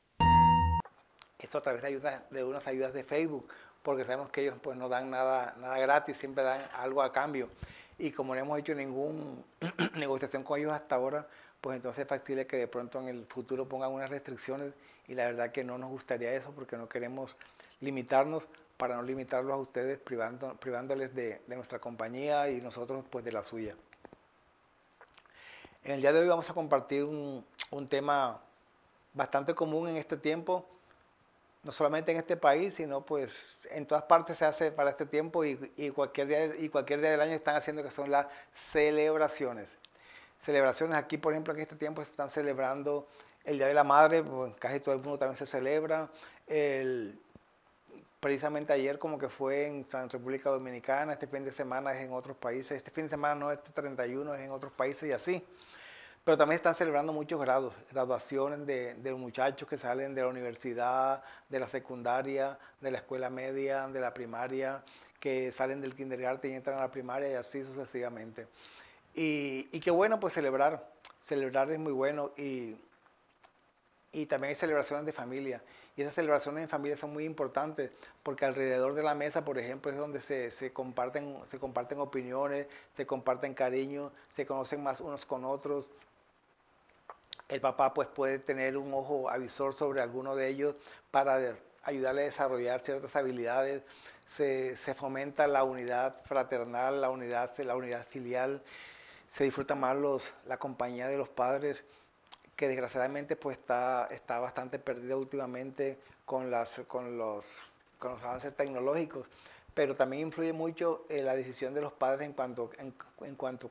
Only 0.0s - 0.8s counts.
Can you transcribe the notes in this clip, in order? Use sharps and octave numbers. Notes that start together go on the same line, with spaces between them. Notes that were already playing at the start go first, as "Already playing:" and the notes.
E2 A#5